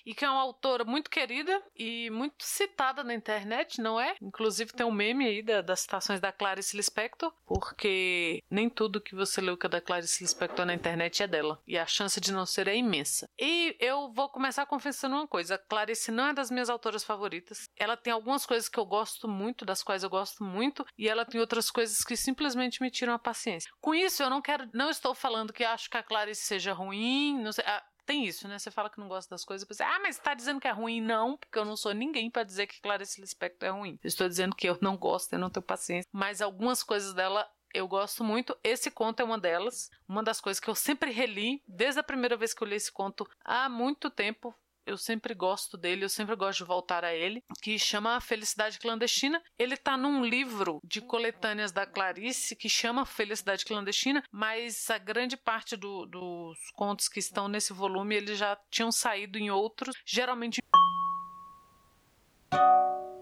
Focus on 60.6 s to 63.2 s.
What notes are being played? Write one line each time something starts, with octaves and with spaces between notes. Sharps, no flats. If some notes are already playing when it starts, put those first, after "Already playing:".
C#6
F#4 D5 D#5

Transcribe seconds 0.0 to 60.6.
e que é uma autora muito querida e muito citada na internet, não é? Inclusive tem um meme aí da, das citações da Clarice Lispector, porque nem tudo que você leu que é da Clarice Lispector na internet é dela. E a chance de não ser é imensa. E eu vou começar confessando uma coisa: a Clarice não é das minhas autoras favoritas. Ela tem algumas coisas que eu gosto muito, das quais eu gosto muito, e ela tem outras coisas que simplesmente me tiram a paciência. Com isso, eu não quero, não estou falando que acho que a Clarice seja ruim, não sei. Tem isso, né? Você fala que não gosta das coisas, você, ah, mas tá dizendo que é ruim? Não, porque eu não sou ninguém para dizer que Clarice Lispector é ruim. Eu estou dizendo que eu não gosto, eu não tenho paciência. Mas algumas coisas dela eu gosto muito. Esse conto é uma delas. Uma das coisas que eu sempre reli, desde a primeira vez que eu li esse conto há muito tempo eu sempre gosto dele, eu sempre gosto de voltar a ele, que chama Felicidade Clandestina. Ele tá num livro de coletâneas da Clarice que chama Felicidade Clandestina, mas a grande parte do, dos contos que estão nesse volume eles já tinham saído em outros, geralmente